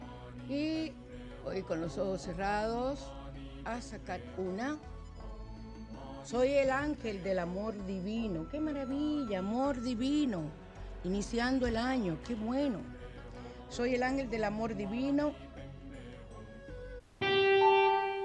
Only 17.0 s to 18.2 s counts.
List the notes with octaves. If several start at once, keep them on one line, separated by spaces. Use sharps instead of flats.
G4
A5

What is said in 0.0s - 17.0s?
Y hoy con los ojos cerrados a sacar una. Soy el ángel del amor divino. Qué maravilla, amor divino. Iniciando el año, qué bueno. Soy el ángel del amor divino.